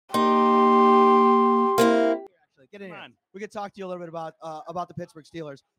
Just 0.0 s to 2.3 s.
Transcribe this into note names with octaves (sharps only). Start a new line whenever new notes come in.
A#3 D#4 G4 C6
A#3 C4 E4